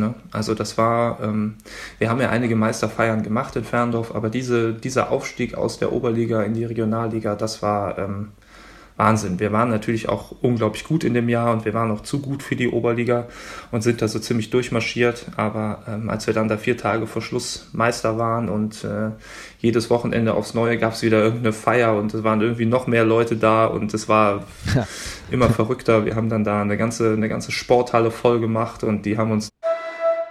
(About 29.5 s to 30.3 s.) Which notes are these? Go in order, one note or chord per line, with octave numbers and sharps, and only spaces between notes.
E5